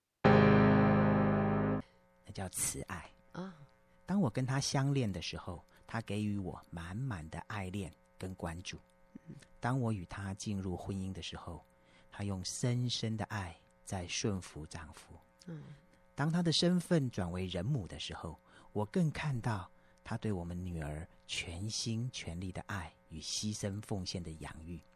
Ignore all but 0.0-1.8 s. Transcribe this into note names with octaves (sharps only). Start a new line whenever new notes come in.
G#1 C3 G#3 G5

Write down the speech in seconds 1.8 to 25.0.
那叫慈爱。啊，当我跟她相恋的时候，她给予我满满的爱恋跟关注。当我与他进入婚姻的时候，他用深深的爱在顺服丈夫。嗯，当他的身份转为人母的时候，我更看到他对我们女儿全心全力的爱与牺牲奉献的养育。